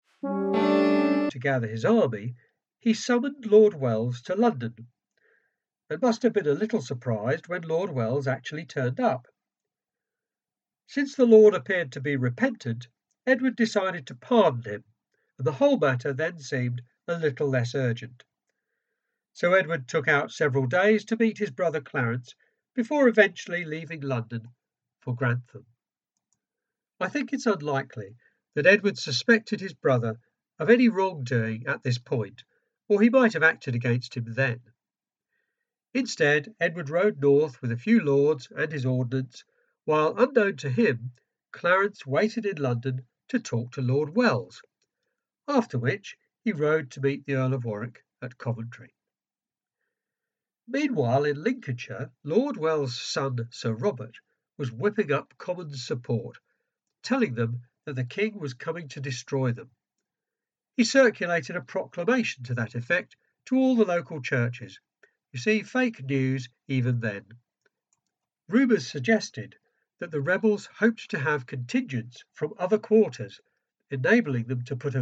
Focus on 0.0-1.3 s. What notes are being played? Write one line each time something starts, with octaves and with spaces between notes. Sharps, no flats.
G3 C#4
A3 D4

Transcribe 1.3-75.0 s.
to gather his army, he summoned Lord Welles to London, and must have been a little surprised when Lord Welles actually turned up. Since the Lord appeared to be repentant, Edward decided to pardon him, and the whole matter then seemed a little less urgent. So Edward took out several days to meet his brother Clarence before eventually leaving London for Grantham. I think it's unlikely that Edward suspected his brother of any wrongdoing at this point, or he might have acted against him then. Instead, Edward rode north with a few lords and his ordnance while unknown to him, Clarence waited in London to talk to Lord Welles, after which he rode to meet the Earl of Warwick at Coventry. Meanwhile, in Lincolnshire, Lord Welles' son Sir Robert was whipping up Commons support, telling them that the king was coming to destroy them. He circulated a proclamation to that effect to all the local churches, You see, fake news even then. Rumours suggested that the rebels hoped to have contingents from other quarters, enabling them to put a